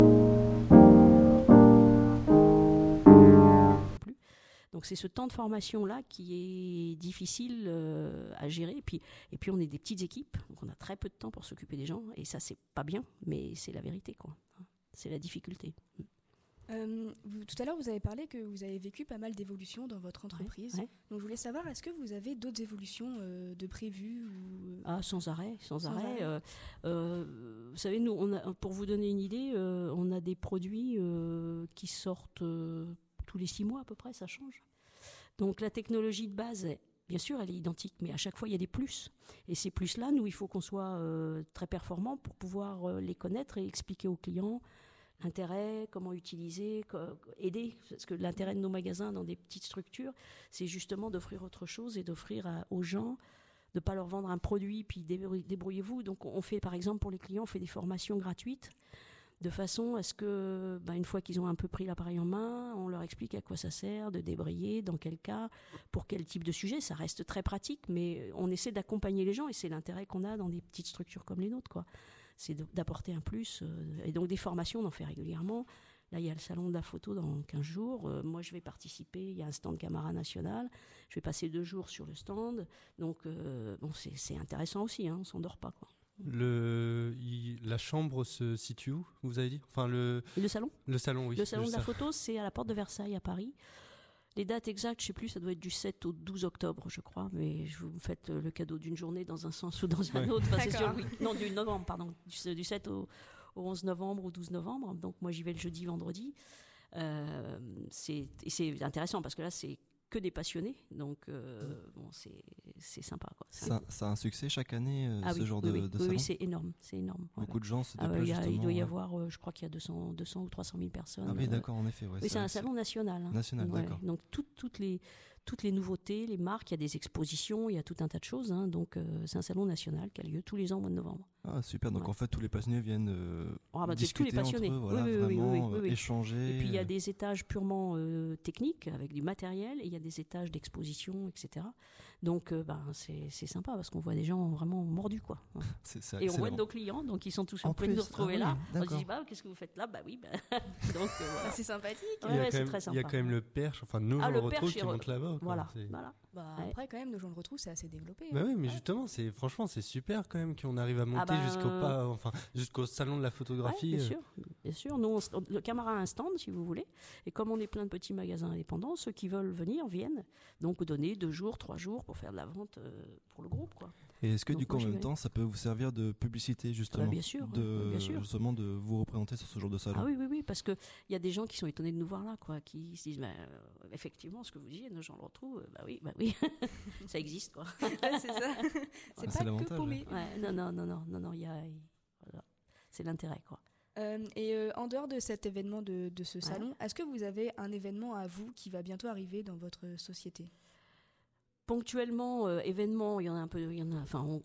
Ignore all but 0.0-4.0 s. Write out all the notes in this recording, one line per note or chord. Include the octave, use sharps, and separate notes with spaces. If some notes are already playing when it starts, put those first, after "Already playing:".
Already playing: A#2 G#3 D#4
F2 D#3 G3 A#3
A#2 G3 A#3 D4
D#3 G#3 D#4
G2 D3 G#3 D#4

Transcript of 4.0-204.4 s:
plus. Donc c'est ce temps de formation là qui est difficile euh, à gérer. Et puis et puis on est des petites équipes, donc on a très peu de temps pour s'occuper des gens et ça c'est pas bien, mais c'est la vérité quoi. C'est la difficulté. Euh, vous- tout à l'heure, vous avez parlé que vous avez vécu pas mal d'évolutions dans votre entreprise. Ouais. Donc, je voulais savoir, est-ce que vous avez d'autres évolutions euh, de prévues ou... Ah, sans arrêt, sans, Sans arrêt. arrêt. Euh, euh, vous savez, nous, on a, pour vous donner une idée, euh, on a des produits euh, qui sortent euh, tous les six mois à peu près, ça change. Donc la technologie de base, bien sûr, elle est identique, mais à chaque fois, il y a des plus. Et ces plus-là, nous, il faut qu'on soit euh, très performant pour pouvoir euh, les connaître et expliquer aux clients l'intérêt, comment utiliser, aider. Parce que l'intérêt de nos magasins dans des petites structures, c'est justement d'offrir autre chose et d'offrir aux gens de pas leur vendre un produit puis débrouille- débrouillez-vous. Donc on fait par exemple pour les clients, on fait des formations gratuites de façon à ce que, ben, une fois qu'ils ont un peu pris l'appareil en main, on leur explique à quoi ça sert, de débrayer, dans quel cas, pour quel type de sujet. Ça reste très pratique, mais on essaie d'accompagner les gens et c'est l'intérêt qu'on a dans des petites structures comme les nôtres, quoi. C'est d'apporter un plus. euh, et donc des formations, on en fait régulièrement. Là, il y a le salon de la photo dans 15 jours. Euh, moi, je vais participer. Il y a un stand Camara National. Je vais passer deux jours sur le stand. Donc, euh, bon, c'est intéressant aussi. Hein, on s'endort pas, quoi. le, il- La chambre se situe où, vous avez dit? Enfin, le, le salon le salon, oui. Le salon de la photo, c'est à la porte de Versailles, à Paris. Les dates exactes, je sais plus, ça doit être du 7 au 12 octobre, je crois, mais je vous faites euh, le cadeau d'une journée dans un sens ou dans un Ouais. autre. Enfin, c'est D'accord. sûr, oui. Non, du novembre, pardon. Du, du 7 au, au 11 novembre ou 12 novembre. Donc, moi, j'y vais le jeudi, vendredi. Euh, c'est intéressant parce que là, c'est que des passionnés. Donc, euh, bon, c'est sympa. Quoi. Ça, ça a un succès chaque année, euh, ah ce oui, genre oui, de, oui, de oui, salon oui, c'est énorme, c'est énorme. ouais, Beaucoup de gens se Ah ouais, déplacent il, doit y avoir, euh, je crois qu'il y a 200, 200 ou 300 000 personnes. Ah oui, d'accord, en effet. Ouais, oui, c'est un salon national. hein. National, Ouais, d'accord. Donc toutes, toutes, les, toutes les nouveautés, les marques, il y a des expositions, il y a tout un tas de choses. hein. donc c'est un salon national qui a lieu tous les ans au mois de novembre. Ah, super. Donc Ouais. en fait, tous les passionnés viennent euh, Ah, bah, tous discuter les passionnés. entre eux, voilà, Oui, oui, oui, vraiment oui, oui, euh, oui. échanger. Et puis il y a euh, des étages purement euh, techniques avec du matériel et il y a des étages d'exposition, etc. Donc euh, ben, c'est c'est sympa parce qu'on voit des gens vraiment mordus. quoi. ça, Et on voit nos clients, donc ils sont tous En surpris de nous retrouver ah là. On se dit, bah, qu'est-ce que vous faites là? Bah oui, bah. donc voilà. C'est sympathique. Ouais, il, y a quand c'est même, très il y a sympa. quand même le perche, enfin nos Ah, gens le perche, qui montent là-bas. Voilà, C'est- voilà. Bah, Ouais. Après, quand même, nos gens le retrouvent, c'est assez développé. Bah hein. oui, mais justement, c'est franchement, c'est super quand même qu'on arrive à monter bah, jusqu'au pas, enfin jusqu'au salon de la Ouais, photographie. bien euh. sûr, bien sûr. Nous, on- le camarade a un stand, si vous voulez. Et comme on est plein de petits magasins indépendants, ceux qui veulent venir viennent. Donc, donner deux jours, trois jours pour faire de la vente euh, pour le groupe, quoi. Et est-ce que Donc, du coup, en même temps, ça peut vous servir de publicité justement bien sûr, de, bien sûr. Justement, de vous représenter sur ce genre de salon? Ah oui, oui, oui, parce qu'il y a des gens qui sont étonnés de nous voir là, quoi, qui se disent, bah, euh, effectivement, ce que vous disiez, nos gens le retrouvent, bah oui, bah oui, ça existe, quoi. Ouais, c'est ça. C'est c'est pas que l'avantage. paumé. Ouais, non, non, non, non, non, non, il y a, il- voilà. c'est l'intérêt, quoi. Euh, et euh, en dehors de cet événement de, de ce salon, est-ce que vous avez un événement à vous qui va bientôt arriver dans votre société? Ponctuellement, euh, événements, il y en a un peu, il y en a, enfin, on,